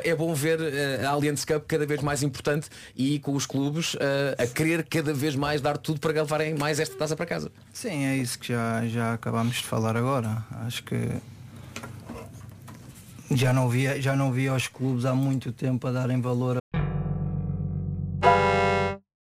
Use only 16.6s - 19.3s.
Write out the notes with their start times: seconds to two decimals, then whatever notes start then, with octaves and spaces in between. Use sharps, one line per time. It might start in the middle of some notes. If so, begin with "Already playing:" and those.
16.74 F#1 D3 E3
18.23 G3 G#4 B4 F5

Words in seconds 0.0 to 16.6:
É bom ver eh, a Allianz Cup cada vez mais importante e com os clubes eh, a querer cada vez mais dar tudo para levarem mais esta taça para casa. Sim, é isso que já, já acabamos de falar agora. Acho que já não via, já não via os clubes há muito tempo a darem valor a,